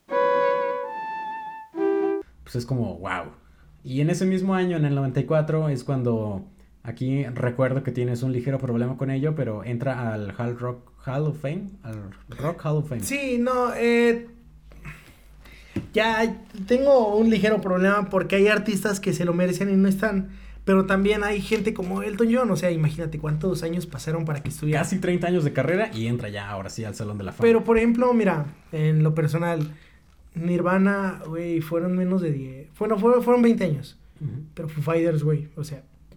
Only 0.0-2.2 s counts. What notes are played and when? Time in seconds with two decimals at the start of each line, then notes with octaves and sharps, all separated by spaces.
0.11 B4 C#5
0.86 A5
1.74 E4 G4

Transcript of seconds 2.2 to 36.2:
Pues es como, wow. Y en ese mismo año, en el 94, es cuando. Aquí recuerdo que tienes un ligero problema con ello, pero entra al Hall Rock Hall of Fame. Al Rock Hall of Fame. Sí, no, eh, ya tengo un ligero problema porque hay artistas que se lo merecen y no están. Pero también hay gente como Elton John, o sea, imagínate cuántos años pasaron para que estuviera. Casi 30 años de carrera y entra ya ahora sí al Salón de la Fama. Pero por ejemplo, mira, en lo personal, Nirvana, güey, fueron menos de 10. Bueno, fueron, fueron 20 años. Pero Foo Fighters, güey, o sea,